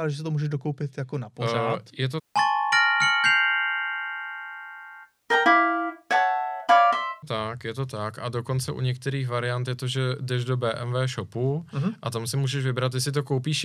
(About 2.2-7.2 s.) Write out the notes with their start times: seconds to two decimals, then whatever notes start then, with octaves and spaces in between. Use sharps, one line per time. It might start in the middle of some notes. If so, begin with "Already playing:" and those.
2.36 G#5 A5 C6 C#6 A6
2.72 F6 A6 A#6 D7 F#7
3.00 F6 C#7 F#7
3.24 G6 C7 F7
5.30 A#4 G5 A5 A#5
5.46 E4 F5 D6
6.11 C#5 E5 F#5 A5
6.69 C#5 D5 F5 B5
6.92 E5 C6